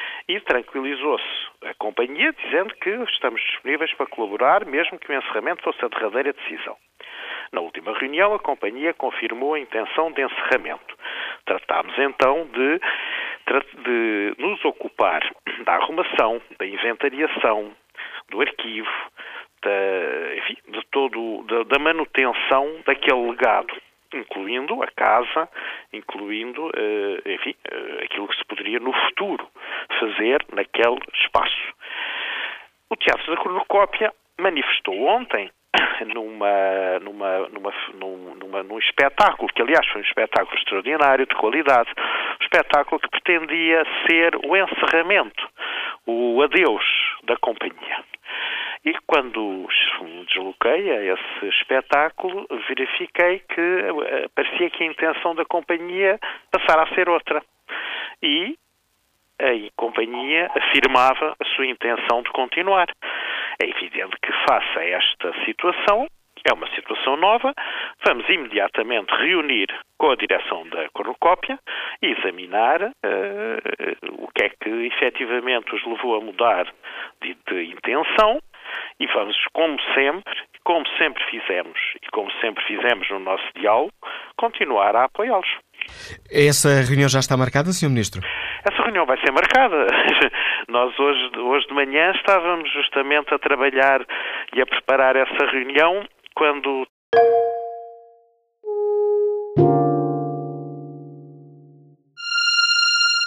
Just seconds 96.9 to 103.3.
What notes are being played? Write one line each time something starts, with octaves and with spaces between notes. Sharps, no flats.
A#4 F5
G#4
D3 C#4 F4 G4 A#4
F6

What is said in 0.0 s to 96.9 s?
E tranquilizou-se a companhia, dizendo que estamos disponíveis para colaborar, mesmo que o encerramento fosse a derradeira decisão. Na última reunião, a companhia confirmou a intenção de encerramento. Tratámos então de, de nos ocupar da arrumação, da inventariação, do arquivo, da, enfim, de todo, da, da manutenção daquele legado incluindo a casa, incluindo, eh, enfim, eh, aquilo que se poderia no futuro fazer naquele espaço. O Teatro da Cornucópia manifestou ontem numa, numa, numa, num, numa, num espetáculo, que aliás foi um espetáculo extraordinário, de qualidade, um espetáculo que pretendia ser o encerramento, o adeus da companhia. E quando me desloquei a esse espetáculo, verifiquei que eh, parecia que a intenção da companhia passara a ser outra. E a companhia afirmava a sua intenção de continuar. É evidente que, face a esta situação, é uma situação nova, vamos imediatamente reunir com a direção da cornucópia e examinar uh, o que é que efetivamente os levou a mudar de, de intenção e vamos, como sempre, como sempre fizemos e como sempre fizemos no nosso diálogo, continuar a apoiá-los. Essa reunião já está marcada, Sr. Ministro? Essa reunião vai ser marcada. Nós hoje, hoje de manhã estávamos justamente a trabalhar e a preparar essa reunião quando